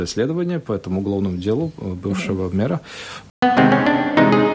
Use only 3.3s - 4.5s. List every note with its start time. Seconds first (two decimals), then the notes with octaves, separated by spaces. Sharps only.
3.42 B3
3.57 C3 D#3 G#3 C4
3.72 C#4
3.86 D4
4.17 C3 E3 G#3 D#4
4.32 G#4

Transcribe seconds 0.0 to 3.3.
расследование по этому уголовному делу э, бывшего угу. мэра.